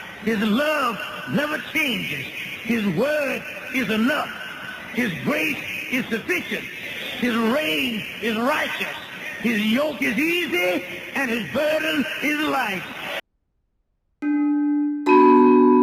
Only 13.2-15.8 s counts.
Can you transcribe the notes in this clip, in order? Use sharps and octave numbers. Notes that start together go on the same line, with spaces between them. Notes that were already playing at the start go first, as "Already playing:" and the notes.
D4
B3 D4 F#4 A5 B5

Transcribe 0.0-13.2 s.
His love never changes. His word is enough. His grace is sufficient. His reign is righteous. His yoke is easy and his burden is light.